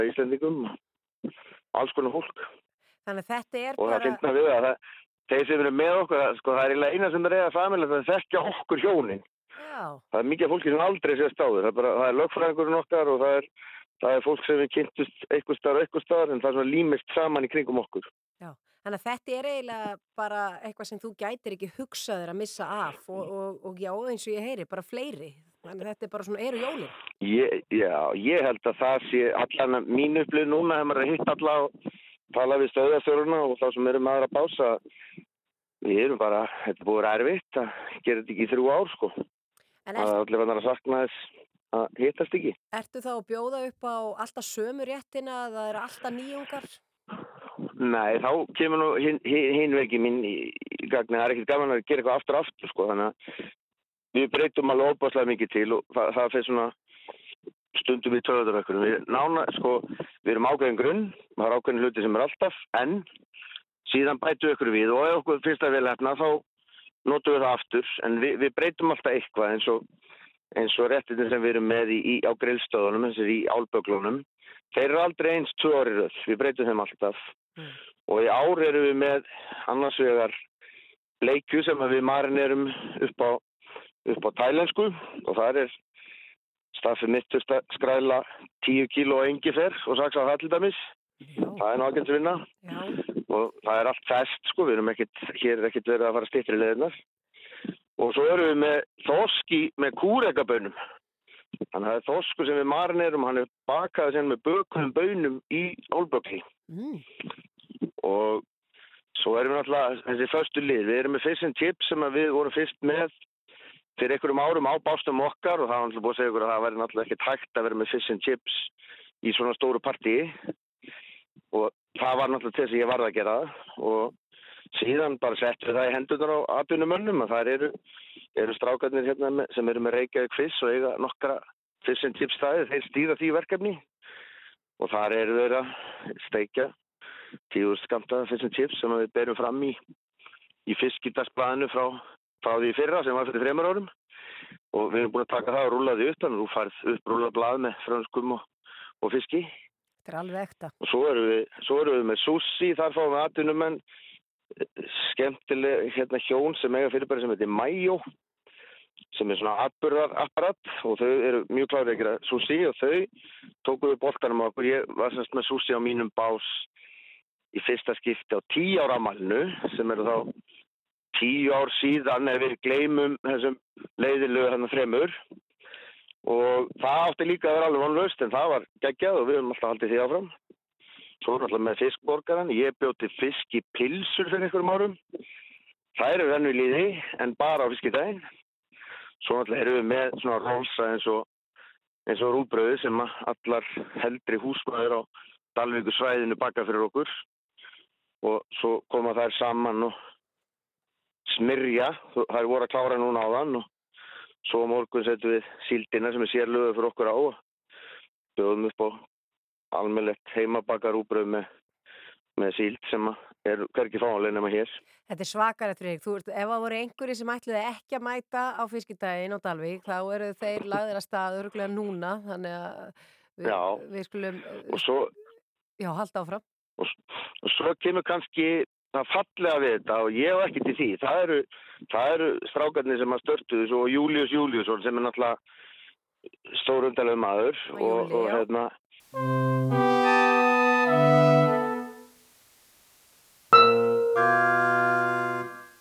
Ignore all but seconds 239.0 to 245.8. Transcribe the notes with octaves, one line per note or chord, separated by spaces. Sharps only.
C3 C5
B3 G4
A5 D#6
D3 E5
A4
A#2 A#4 C5 E6 F6
B2 F4 F5 D6 G6 G#6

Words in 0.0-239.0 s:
af Íslendingum alls konar fólk. Þannig að þetta er og það bara, finnst við að það, þeir sem eru með okkur það, sko, það er eina sem er eða familega það þekkja okkur hjónin. Já, það er mikið fólki sem aldrei sé stáður það er, bara, það er lögfræðingurinn okkar og það er, það er fólk sem við kynntust eitthvað staðar og eitthvað staðar en það er svona límist saman í kringum okkur. Þannig að þetta er eiginlega bara eitthvað sem þú gætir ekki hugsaður að missa af og, og, og já, eins og ég heyri, bara fleiri. Þannig að þetta er bara svona, eru jólin. ég, já, ég held að það sé allan að mín upplið núna hefur maður að hitta alla og tala við stöðastjóruna og þá sem eru með aðra bása við erum bara, þetta er búið erfitt að gera þetta ekki í þrjú ár sko En að er, allir verðar að sakna þess að hittast ekki ertu þá að bjóða upp á alltaf sömu réttina, það eru alltaf nýjungar? Nei, þá kemur nú hin, hin vegi mín í, gagni, það er ekkert gaman að gera eitthvað aftur aftur sko, þannig að við breytum alveg óbáslega mikið til og það, það fyrir svona stundum við töðurökkunum. Við nána, sko, við erum ákveðin grunn, það er ákveðin hluti sem er alltaf, en síðan bætu ykkur við og ef okkur finnst það vel hefna þá notum við það aftur, en við, við breytum alltaf eitthvað eins og, eins og réttin sem við erum með í, í, á grillstöðunum, eins og í álböglunum. Þeir eru aldrei eins tvö orðið röð, við breytum þeim alltaf Mm. og í ár erum við með annars vegar bleikju sem við marinerum upp á, upp á tælensku og það er staffið mitt að skræla 10 kíló engifer og til dæmis, Já, það er nákvæmt vinna. Já, og það er allt fest sko, við erum ekkert, hér er ekkert verið að fara stittri leðinar og svo erum við með þoski með kúrekabönum. Þannig að það er þosku sem við marinerum hann er bakað sem með bökunum bönum í álbökli mm, og svo erum við náttúrulega þessi förstu lið, við erum með fish and chips sem við vorum fyrst með fyrir einhverjum árum á bástum okkar og það var náttúrulega búið að segja ykkur að það væri náttúrulega ekkert hægt að vera með fish and chips í svona stóru partíi og það var náttúrulega til þess að ég varði að gera það. Og síðan bara settum við það í hendunar á atvinnumönnum að það eru, eru strákarnir hérna sem eru með Reykjavík Fish og eiga nokkra fish and chips staði, þeir stýra því verkefni. Og þar eru þeir að steikja tíður skamta fish and chips sem við berum fram í, í fiskidagsblæðinu frá, frá því fyrra sem var fyrir þreymur árum. Og við erum búin að taka það og rúla því upp þannig að þú farið upp rúlað blæð með franskum og, og fiski. Þetta er alveg ekta. og svo erum við, við með sushi þar fáum við atvinnumenn eh, skemmtileg hérna hjón sem eiga fyrirbæri sem heitir Mayo sem er svona atbyrðarapparat og þau eru mjög klárið að gera sushi og þau tókuðu boltanum á okkur. Ég var semst með sushi á mínum bás í fyrsta skipti á tíu ára málnu sem eru þá tíu ár síðan ef við gleymum þessum leiðilegu hann þremur. Og það átti líka að vera alveg vonlaust en það var geggjað og við höfum alltaf haldið því áfram. Svo erum alltaf með fiskborgaran ég bjóti fisk í pilsur fyrir einhverjum árum. Það eru vennu líði en bara á fiskidaginn. Svo alltaf erum við með svona rolsa eins og eins og rúbröðu sem allar heldri húsmaður á Dalvíku svæðinu baka fyrir okkur. Og svo koma þær saman og smyrja, það er voru að klára núna á þann og svo morgun setjum við síldina sem er sérlöðu fyrir okkur á og bjóðum upp á almennlegt heimabakar úbröð með, með síld sem er hverkið fáanlega nema hér. Þetta er svakar eftir þig. Ef það voru einhverju sem ætluði ekki að mæta á fiskidaginn á Dalvík, þá eru þeir lagðir að staðu öruglega núna, þannig að við, við skulum, Og svo, já, halda áfram. og, og svo kemur kannski það fallega við þetta og ég hef ekki til því. Það eru, það eru strákarnir sem að störtuðu svo og Július Júliusson sem er náttúrulega stórundalega maður Og og, og hérna,